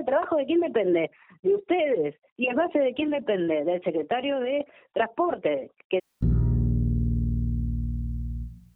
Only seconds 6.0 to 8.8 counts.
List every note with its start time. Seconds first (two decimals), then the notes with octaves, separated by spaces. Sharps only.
6.22 A#1 D#2